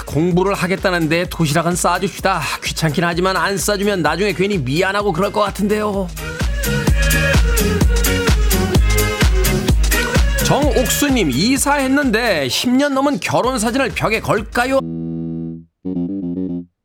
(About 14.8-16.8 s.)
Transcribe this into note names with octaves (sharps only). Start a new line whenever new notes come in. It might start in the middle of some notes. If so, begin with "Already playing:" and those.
Already playing: E2
F#2
F2
G2
F2
F#2
F2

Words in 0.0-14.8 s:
공부를 하겠다는데 도시락은 싸줍시다. 귀찮긴 하지만 안 싸주면 나중에 괜히 미안하고 그럴 것 같은데요. 정옥수님 이사했는데 10년 넘은 결혼 사진을 벽에 걸까요?